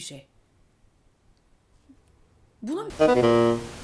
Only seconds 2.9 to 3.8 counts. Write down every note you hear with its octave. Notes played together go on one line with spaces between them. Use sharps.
D#3
B3
B2
A#2